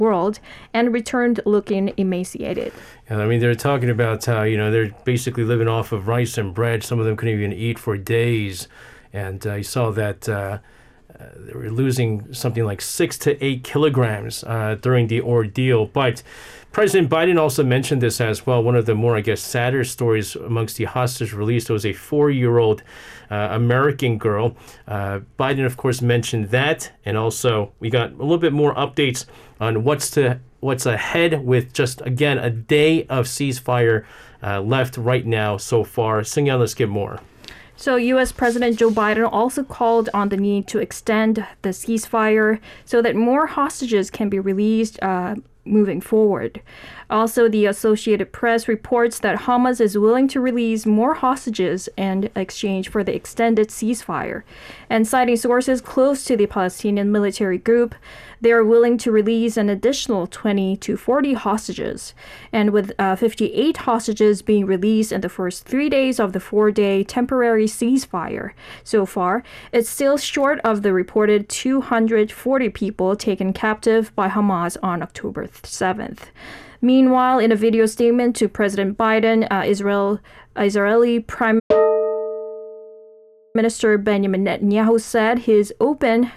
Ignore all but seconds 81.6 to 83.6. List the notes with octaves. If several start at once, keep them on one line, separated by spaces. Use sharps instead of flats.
A4 D#5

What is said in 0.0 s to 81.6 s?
world and returned looking emaciated. Yeah, I mean, they're talking about how you know they're basically living off of rice and bread. Some of them couldn't even eat for days, and uh, you saw that. Uh, uh, they were losing something like six to eight kilograms uh, during the ordeal. But President Biden also mentioned this as well. One of the more, I guess, sadder stories amongst the hostage released was a four year old uh, American girl. Uh, Biden, of course, mentioned that. And also, we got a little bit more updates on what's to what's ahead with just, again, a day of ceasefire uh, left right now so far. Sing let's get more. So, U.S. President Joe Biden also called on the need to extend the ceasefire so that more hostages can be released uh, moving forward. Also, the Associated Press reports that Hamas is willing to release more hostages in exchange for the extended ceasefire. And citing sources close to the Palestinian military group, they are willing to release an additional 20 to 40 hostages. And with uh, 58 hostages being released in the first three days of the four day temporary ceasefire so far, it's still short of the reported 240 people taken captive by Hamas on October 7th. Meanwhile, in a video statement to President Biden, uh, Israel Israeli Prime